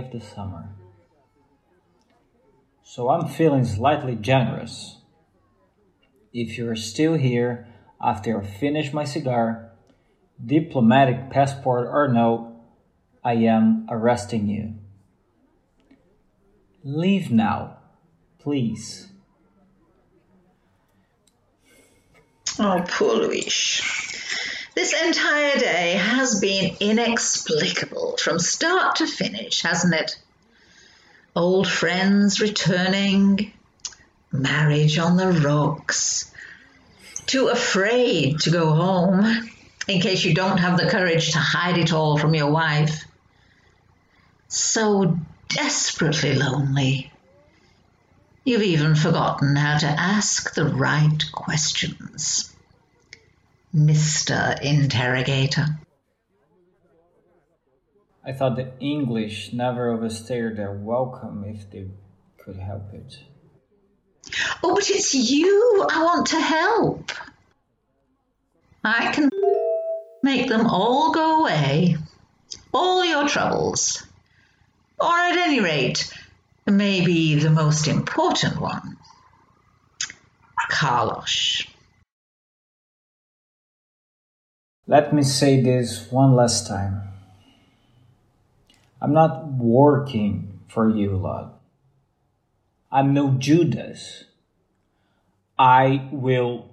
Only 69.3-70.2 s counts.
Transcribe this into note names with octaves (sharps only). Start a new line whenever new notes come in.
G4
G#4
F5
A#4
E5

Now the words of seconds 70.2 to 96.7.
make them all go away. All your troubles. Or at any rate, maybe the most important one. Carlos. Let me say this one last time. I'm not working for you lot. I'm no Judas. I will